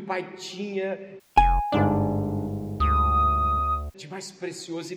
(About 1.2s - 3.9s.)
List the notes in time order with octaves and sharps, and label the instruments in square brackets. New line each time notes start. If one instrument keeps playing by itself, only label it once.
[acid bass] F1 [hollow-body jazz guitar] G#5
[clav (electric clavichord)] G1 G#2 D5 [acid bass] D4
[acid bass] D2 [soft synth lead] D#6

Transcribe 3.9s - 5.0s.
de mais precioso e